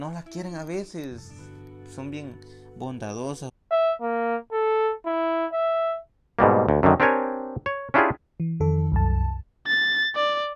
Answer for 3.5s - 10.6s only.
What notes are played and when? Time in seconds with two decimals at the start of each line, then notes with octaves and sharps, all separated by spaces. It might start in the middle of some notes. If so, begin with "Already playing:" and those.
3.71 E5
4.01 A#3
4.52 A4
5.06 E4
5.53 E5
6.39 G#2 B2 G3 A#3
6.69 D2
6.83 F#2 D3 D#3
7.00 C4 D4 G4 A#4 C#5 G#5
7.66 C#5
7.94 C#4 D4 E4 F4 G4 G#4
8.40 E3
8.60 F2 D#3 A4
8.92 C2 F#2 A5
9.67 A6
10.16 D5